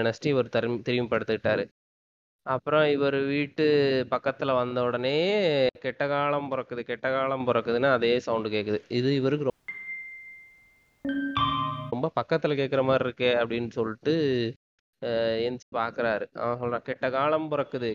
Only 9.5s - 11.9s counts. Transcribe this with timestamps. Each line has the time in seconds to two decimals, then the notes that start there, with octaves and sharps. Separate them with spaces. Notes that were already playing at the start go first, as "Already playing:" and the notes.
9.68 C7
11.05 C#4 G6
11.37 A#2 D3 C4 D#5 C6 D6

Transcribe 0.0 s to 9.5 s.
நினைச்சிட்டு இவர் திரும்பி திரும்பி படுத்துக்கிட்டாரு. அப்புறம் இவர் வீட்டு பக்கத்துல வந்த உடனே கெட்ட காலம் பிறக்குது கெட்ட காலம் பிறக்குதுன்னு அதே சவுண்டு கேட்குது இது இவருக்கு